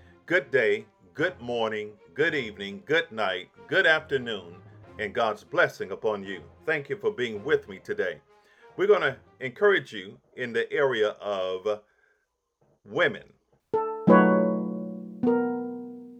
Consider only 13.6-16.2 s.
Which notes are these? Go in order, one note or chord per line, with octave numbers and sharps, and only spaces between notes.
A4
F#3 A3 D#4 F4 B4 C#5
B3 A#4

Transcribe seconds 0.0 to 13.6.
Good day, good morning, good evening, good night, good afternoon, and God's blessing upon you. Thank you for being with me today. We're going to encourage you in the area of women,